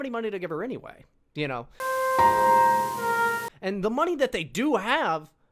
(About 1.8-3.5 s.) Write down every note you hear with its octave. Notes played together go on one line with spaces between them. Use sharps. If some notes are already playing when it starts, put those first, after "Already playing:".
Already playing: C5
A#5
A#4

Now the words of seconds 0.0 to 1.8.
any money to give her anyway, you know.